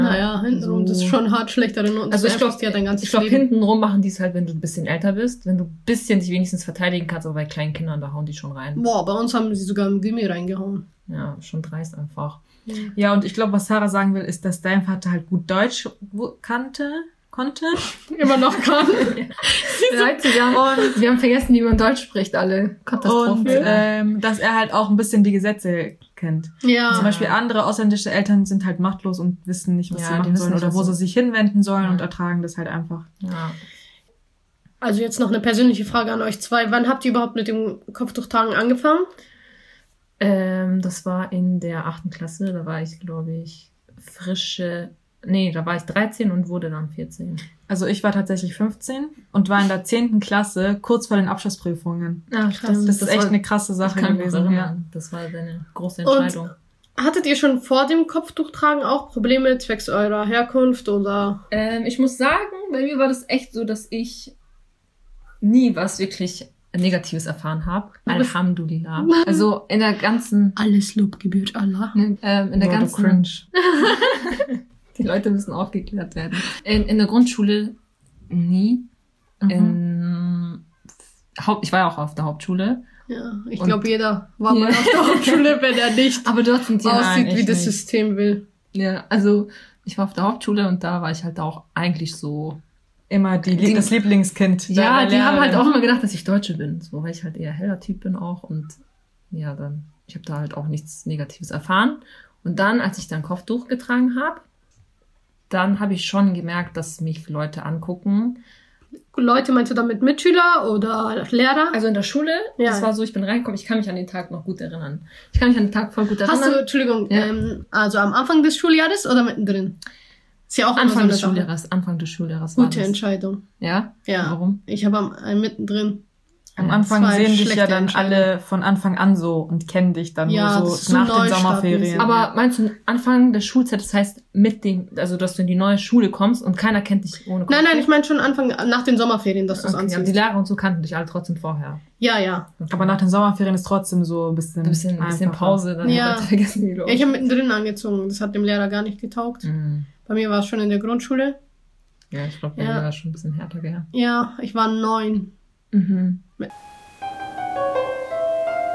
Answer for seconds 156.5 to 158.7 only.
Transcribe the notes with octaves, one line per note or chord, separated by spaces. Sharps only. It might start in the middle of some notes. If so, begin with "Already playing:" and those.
Already playing: G#5
G5
G5
F#5
C#5
C5
E5
F5